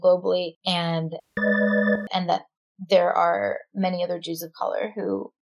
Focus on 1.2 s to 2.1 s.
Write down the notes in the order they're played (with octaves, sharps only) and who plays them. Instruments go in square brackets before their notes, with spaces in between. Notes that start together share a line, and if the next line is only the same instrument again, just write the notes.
[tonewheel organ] G#3 B4 D5 D#5 A6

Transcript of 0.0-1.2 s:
globally, and